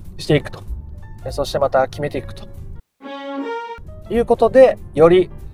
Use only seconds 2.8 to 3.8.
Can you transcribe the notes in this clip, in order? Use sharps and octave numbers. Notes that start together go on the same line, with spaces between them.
C#4
A#4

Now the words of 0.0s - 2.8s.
していくと。そしてまた決めていくと